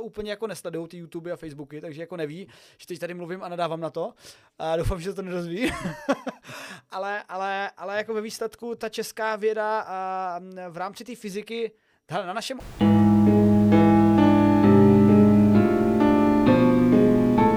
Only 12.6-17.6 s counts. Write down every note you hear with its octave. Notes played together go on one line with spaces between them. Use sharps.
G#2 E3
G#3
E3
D4
G#2 C3
G#3
A2 F4
D4
B2 F3
G#3
A2 A4